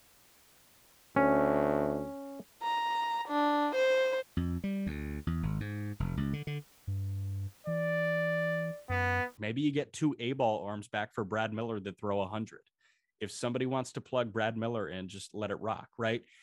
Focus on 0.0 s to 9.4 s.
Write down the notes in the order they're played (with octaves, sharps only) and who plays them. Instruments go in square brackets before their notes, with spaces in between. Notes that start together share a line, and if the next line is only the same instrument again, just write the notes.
[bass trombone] D2 [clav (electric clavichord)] C#4
[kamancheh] A#5
D4
C5
[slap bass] F2
G3
D2
E2
G#1
G#2
F1
C#2
D3
D3
[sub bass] G2
[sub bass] E3 [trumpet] D5
[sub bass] F#2 [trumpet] B3